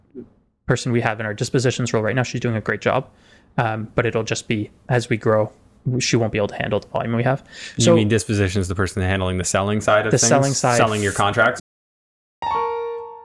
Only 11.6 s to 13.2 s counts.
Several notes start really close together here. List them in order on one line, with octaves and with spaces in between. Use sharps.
A#5 A5 C#6 A#4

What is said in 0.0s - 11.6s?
person we have in our dispositions role right now, she's doing a great job, um, but it'll just be as we grow, she won't be able to handle the volume we have. So, you mean disposition is the person handling the selling side of the things? selling side, selling your contracts.